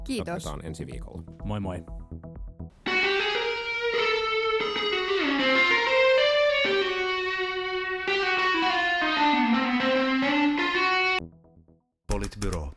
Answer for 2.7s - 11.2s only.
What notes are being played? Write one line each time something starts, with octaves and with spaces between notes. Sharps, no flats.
F#4
G4
G#4
A#4
G#4
A4
G#4
G#4
F#4
G4
C#4
C4
F4
A#4
C5
D5
C#5
G4
F#4
G4
F#4
F#4
E4
F#4
F4
D#4
D4
B3
A#3
C4
B3
C4
C4
C#4
D4
F4
F#4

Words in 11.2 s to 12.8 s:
Politbyro.